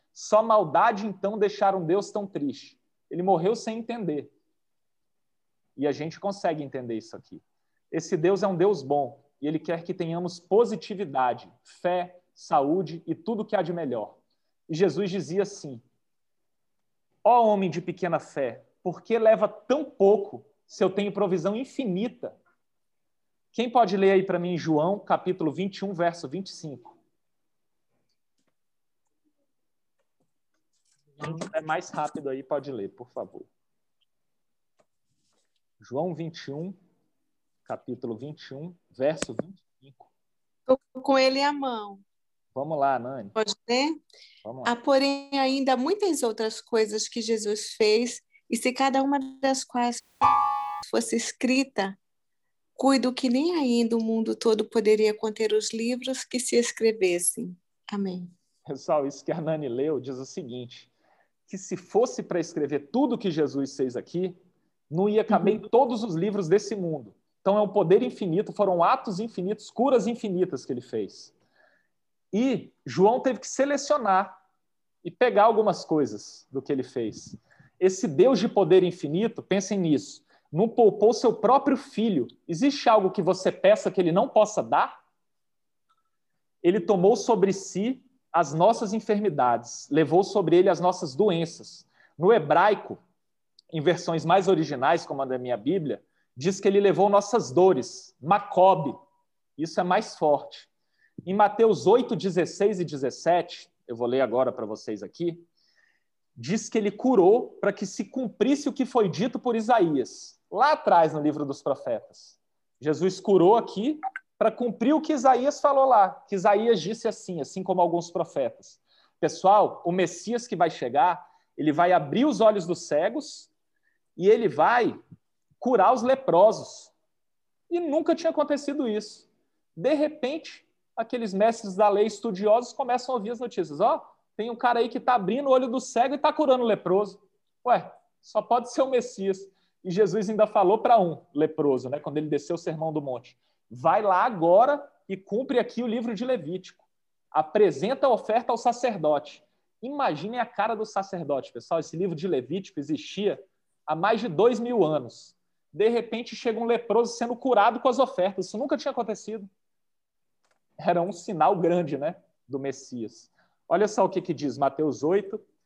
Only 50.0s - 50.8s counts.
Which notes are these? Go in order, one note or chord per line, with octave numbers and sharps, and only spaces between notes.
G#5 A5 B5 C#6 D6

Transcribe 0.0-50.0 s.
Só maldade então deixaram Deus tão triste. Ele morreu sem entender. E a gente consegue entender isso aqui. Esse Deus é um Deus bom e ele quer que tenhamos positividade, fé, saúde e tudo que há de melhor. E Jesus dizia assim: Ó homem de pequena fé, por que leva tão pouco se eu tenho provisão infinita? Quem pode ler aí para mim João, capítulo 21, verso 25? Quem é mais rápido aí pode ler, por favor. João 21, capítulo 21, verso 25. Estou com ele à mão. Vamos lá, Nani. Pode ler? Vamos lá. Há, porém, ainda muitas outras coisas que Jesus fez e se cada uma das quais